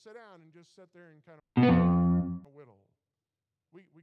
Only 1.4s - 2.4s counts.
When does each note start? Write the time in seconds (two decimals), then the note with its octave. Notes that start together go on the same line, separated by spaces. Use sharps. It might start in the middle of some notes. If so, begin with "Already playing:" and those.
1.57 B2
1.63 B3
1.68 F2